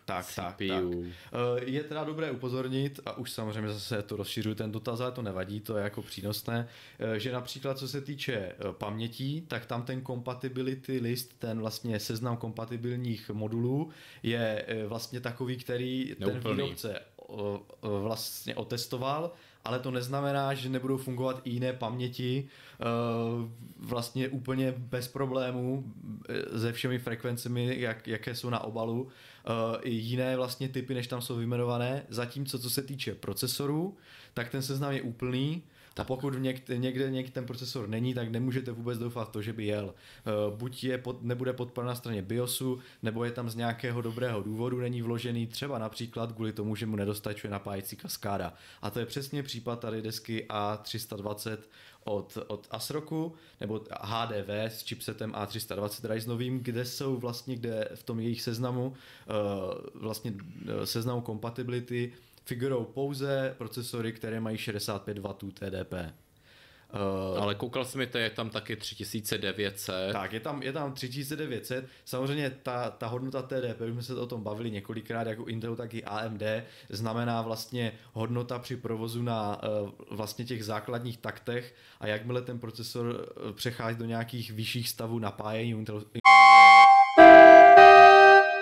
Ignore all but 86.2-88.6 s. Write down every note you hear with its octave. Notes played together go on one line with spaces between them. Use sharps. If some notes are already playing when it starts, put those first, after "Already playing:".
G5 C6 C#6
E4 G4 F5
G4 D#5